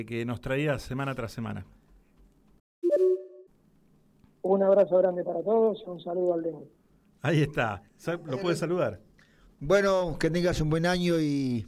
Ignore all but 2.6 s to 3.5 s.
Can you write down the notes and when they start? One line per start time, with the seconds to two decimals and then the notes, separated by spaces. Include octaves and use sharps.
2.83 F4
2.91 D5
2.98 F#4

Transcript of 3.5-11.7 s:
Un abrazo grande para todos y un saludo al dengue. Ahí está, lo puedes saludar. Bueno, que tengas un buen año y